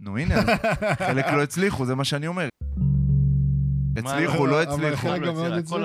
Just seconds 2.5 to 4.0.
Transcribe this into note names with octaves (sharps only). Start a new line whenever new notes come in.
C#2
C#3 F#3
C#2
C#3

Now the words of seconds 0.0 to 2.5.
נו, הנה, חלק לא הצליחו, זה מה שאני אומר.